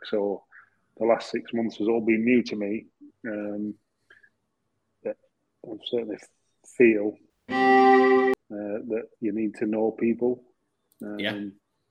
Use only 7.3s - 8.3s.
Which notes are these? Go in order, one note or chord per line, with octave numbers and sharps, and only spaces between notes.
C4 G4